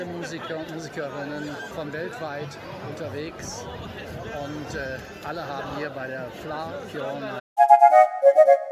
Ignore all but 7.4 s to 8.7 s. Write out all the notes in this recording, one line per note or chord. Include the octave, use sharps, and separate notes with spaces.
F5 G#5
F5 G#5
F5 G#5
D#5 F#5
C#5 F5
D#5 F#5
C#5 F5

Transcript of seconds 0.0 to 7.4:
Musiker und Musikerinnen von weltweit unterwegs. Und äh, alle haben hier bei der Fla Fiona